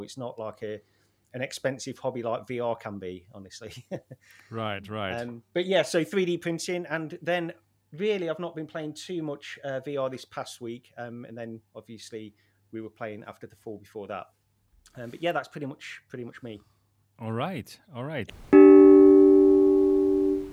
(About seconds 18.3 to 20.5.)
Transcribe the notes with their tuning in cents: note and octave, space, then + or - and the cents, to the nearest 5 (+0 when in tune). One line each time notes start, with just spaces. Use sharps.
D4 +0 G4 -25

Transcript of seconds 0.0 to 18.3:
It's not like a an expensive hobby like VR can be, honestly. Right, right. Um, but yeah, so 3D printing, and then really, I've not been playing too much uh, VR this past week, um, and then obviously we were playing after the fall before that. Um, but yeah, that's pretty much pretty much me. all right, all right.